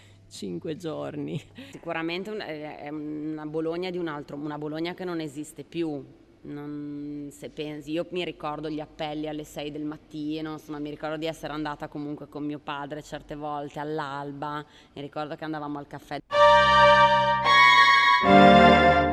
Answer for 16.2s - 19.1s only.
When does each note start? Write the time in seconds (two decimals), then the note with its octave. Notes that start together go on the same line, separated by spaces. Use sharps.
16.32 C2 D5 A#5 G6
17.46 B5 C#6 G#6 A#6 C7
18.24 D#2 D3 G3 C5 F5 A6